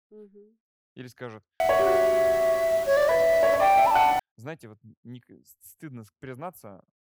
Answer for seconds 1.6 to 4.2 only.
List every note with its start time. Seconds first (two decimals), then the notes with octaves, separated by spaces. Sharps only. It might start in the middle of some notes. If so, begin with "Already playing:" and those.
Already playing: E5 F#5
1.69 C#5
1.79 G4
1.87 F#4
2.86 C#5
2.97 D5
3.08 B4 E5
3.43 C#5
3.54 C#5
3.60 D5 G5
3.78 E5
3.86 B5
3.90 F#5 A5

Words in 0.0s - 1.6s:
Мгм. Или скажут,